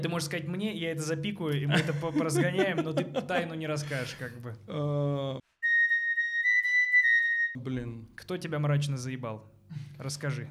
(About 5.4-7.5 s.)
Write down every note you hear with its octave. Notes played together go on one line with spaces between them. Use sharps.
A#6
A#6
A#6
B6
B6
B6
A#6
A#6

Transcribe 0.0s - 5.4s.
ты можешь сказать мне, я это запикаю, и мы это поразгоняем, но ты тайну не расскажешь, как бы. А,